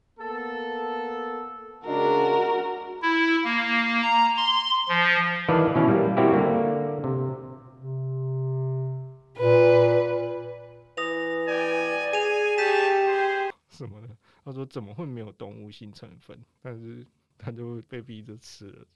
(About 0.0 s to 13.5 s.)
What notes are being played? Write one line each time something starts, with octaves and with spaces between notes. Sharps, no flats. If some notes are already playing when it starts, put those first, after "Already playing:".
A#3 B3 A4
C#3 G#3 D4 F#4 A#4
E4
A#3
A#5
C6
F3
D#3 E3 B4 D5 F5 A5
B2 E3 C#4 E4 F5
G3 A#3
G3 A#3 C4 E4 F#4 G4
D3 A#3
C3
C3
A#2 B4
E3 D#6 A#6 F7
D5 G5 G#5
G#4 G#5 D#7 F7
G3 A3 G4 A5 G6 B6 E7
G#4 C5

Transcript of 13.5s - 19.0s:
什么的，她说怎么会没有动物性成分？但是。他就会被逼着吃了。